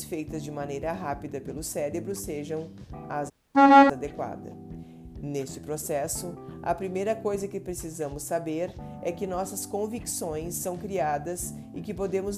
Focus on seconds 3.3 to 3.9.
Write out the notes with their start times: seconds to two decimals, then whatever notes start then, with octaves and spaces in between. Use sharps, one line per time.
3.56 C#4
3.69 C#4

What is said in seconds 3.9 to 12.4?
adequadas. Neste processo, a primeira coisa que precisamos saber é que nossas convicções são criadas e que podemos